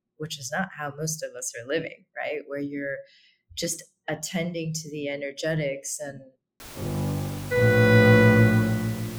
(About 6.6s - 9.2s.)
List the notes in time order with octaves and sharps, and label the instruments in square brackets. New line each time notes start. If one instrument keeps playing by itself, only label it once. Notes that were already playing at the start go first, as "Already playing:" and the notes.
[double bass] G1
[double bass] A#1 A2 [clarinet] B4